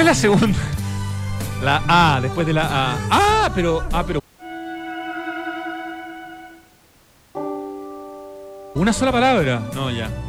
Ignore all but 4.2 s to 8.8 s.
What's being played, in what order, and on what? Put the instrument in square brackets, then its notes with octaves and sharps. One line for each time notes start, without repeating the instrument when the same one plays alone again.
[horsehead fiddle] E4 F#5
[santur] D4 G4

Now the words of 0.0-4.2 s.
es la segunda? La A, después de la A. Ah, pero, ah, pero